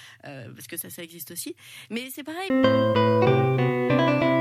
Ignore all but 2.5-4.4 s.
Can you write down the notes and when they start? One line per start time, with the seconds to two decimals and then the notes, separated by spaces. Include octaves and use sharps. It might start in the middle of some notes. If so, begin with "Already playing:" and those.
Already playing: C4
2.64 A2 C5
2.95 A2 B4
3.22 F#4
3.27 C3 G4
3.58 B3 F#4
3.90 C3 D4
3.99 E4
4.08 D4
4.21 C3 E4